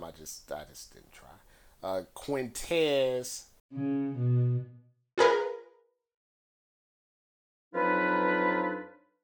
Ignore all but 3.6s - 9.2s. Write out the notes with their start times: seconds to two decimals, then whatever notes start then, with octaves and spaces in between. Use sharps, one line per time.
3.73 C#3
4.14 B2
5.18 F4 G#4 A#4 B4
7.74 F2 F#3 D4 D#4 F4 B4